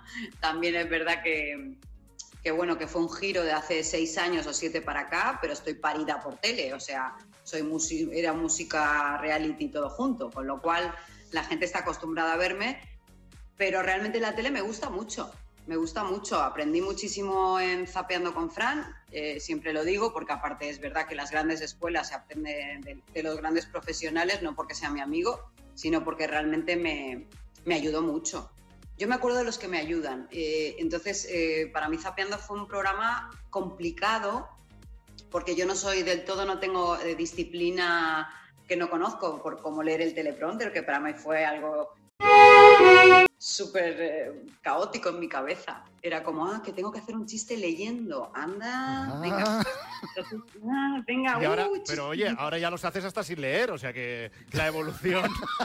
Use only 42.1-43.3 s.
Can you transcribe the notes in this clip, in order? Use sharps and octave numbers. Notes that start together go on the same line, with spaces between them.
G#4 B4
F#4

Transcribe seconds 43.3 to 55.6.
súper eh, caótico en mi cabeza. Era como, ah, que tengo que hacer un chiste leyendo. Anda, venga. Entonces, ah, venga, Y ahora, uh, pero oye, ahora ya los haces hasta sin leer, o sea que la evolución